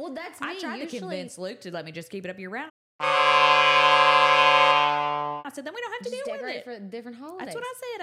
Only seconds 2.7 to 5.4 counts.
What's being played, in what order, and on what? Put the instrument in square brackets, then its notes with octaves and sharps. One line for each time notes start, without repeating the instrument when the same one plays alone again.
[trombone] D3 [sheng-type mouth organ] C5 C#5 D#6